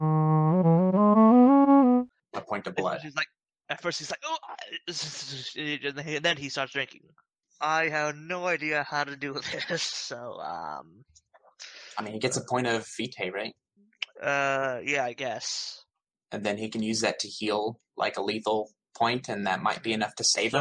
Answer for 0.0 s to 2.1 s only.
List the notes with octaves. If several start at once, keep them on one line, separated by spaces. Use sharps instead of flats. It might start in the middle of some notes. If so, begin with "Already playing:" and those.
Already playing: D#3
F#3
E3
F#3
F#3
G#3
A3
B3
C#4
C#4
B3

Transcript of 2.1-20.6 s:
a point of blood. He's like, at first he's like, oh, I-" and then- and then he starts drinking. I have no idea how to do this, so um, I mean, he gets a point of vitae, right? uh, yeah, I guess. And then he can use that to heal like a lethal point, and that might be enough to save him.